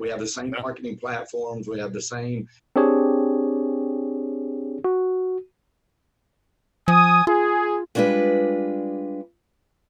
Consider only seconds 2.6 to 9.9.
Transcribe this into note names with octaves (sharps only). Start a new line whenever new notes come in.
C4 D4 G4 G#4 C#5
F#4
F3 G#5 D#6
F4 G#4
G3 G#3 D4 F4 B4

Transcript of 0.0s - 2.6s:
We have the same marketing platforms. We have the same.